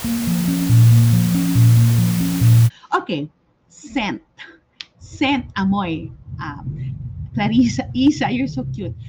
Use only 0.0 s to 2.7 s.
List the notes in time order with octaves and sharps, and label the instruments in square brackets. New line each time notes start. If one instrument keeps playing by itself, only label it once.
[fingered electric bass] A#3
F3
C#4
A#2
A#3
F3
C#4
A#2
A#3
F3
C#4
A#2